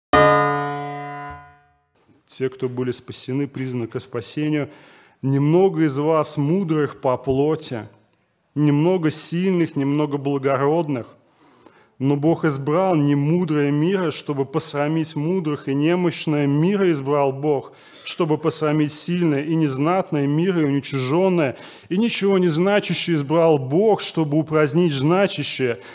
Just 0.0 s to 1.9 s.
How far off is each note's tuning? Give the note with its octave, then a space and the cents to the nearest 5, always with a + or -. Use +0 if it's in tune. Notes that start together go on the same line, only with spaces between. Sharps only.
D3 -35 D#5 -25 D6 +35